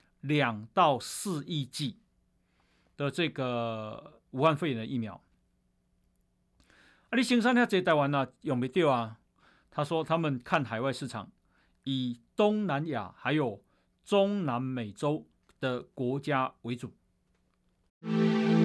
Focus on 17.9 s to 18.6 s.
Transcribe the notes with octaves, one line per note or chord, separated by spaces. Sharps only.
E3 A3 G4